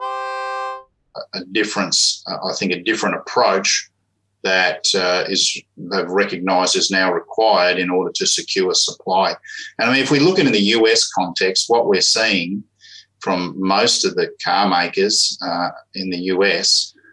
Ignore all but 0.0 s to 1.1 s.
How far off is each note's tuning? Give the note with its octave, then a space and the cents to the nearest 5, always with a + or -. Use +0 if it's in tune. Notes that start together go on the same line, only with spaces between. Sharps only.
G4 +0 C5 +0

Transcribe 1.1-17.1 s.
a difference, uh, I think a different approach that uh, is they've recognised is now required in order to secure supply. And I mean, if we look into the US context, what we're seeing from most of the car makers uh, in the US,